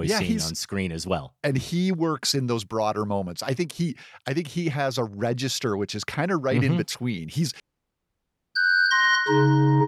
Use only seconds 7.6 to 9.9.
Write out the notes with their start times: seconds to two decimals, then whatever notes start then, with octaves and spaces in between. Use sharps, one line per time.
8.56 F#6 G6
8.91 C6 F#6 A#6
9.28 C#3 D#4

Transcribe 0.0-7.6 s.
yeah, seeing on screen as well. And he works in those broader moments. I think he I think he has a register which is kind of right mm-hmm. in between. He's